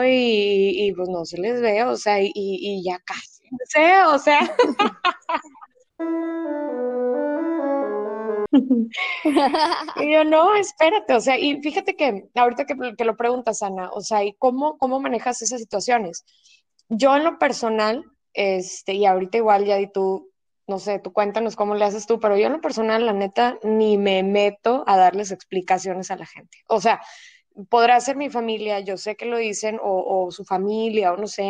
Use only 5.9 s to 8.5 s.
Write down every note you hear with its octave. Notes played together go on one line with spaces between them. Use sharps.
E4
E4
D4
B3
B3
D4
E4
C#4
G#3
A3
G#3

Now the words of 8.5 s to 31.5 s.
y yo, no, espérate, o sea, y fíjate que ahorita que, que lo preguntas, Ana, o sea, ¿y cómo, cómo manejas esas situaciones? Yo en lo personal, este, y ahorita igual ya y tú, no sé, tú cuéntanos cómo le haces tú, pero yo en lo personal, la neta, ni me meto a darles explicaciones a la gente. O sea, podrá ser mi familia, yo sé que lo dicen, o, su familia, o no sé,